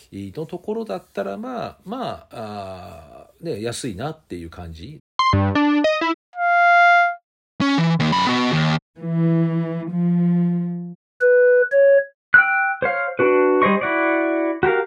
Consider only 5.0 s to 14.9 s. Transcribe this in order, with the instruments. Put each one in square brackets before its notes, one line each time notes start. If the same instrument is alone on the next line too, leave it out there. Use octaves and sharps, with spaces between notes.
[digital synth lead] C6
G2
D4
D#5
E4
[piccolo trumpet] F5
[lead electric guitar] C#4
E3
D#3 A#3
F#2 B5
B3 F#4
D#2
[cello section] E3
F3
[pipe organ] B4
C#5
[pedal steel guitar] G5 E6 F#6
C5 C#5 F5
D4 F#4 B4
G3 G#4 C5 D#5 C#6
E4 F#4 D5
F#4 G4 A#4 F5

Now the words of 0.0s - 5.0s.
のところだったらまあまああ、ね、安いなっていう感じ。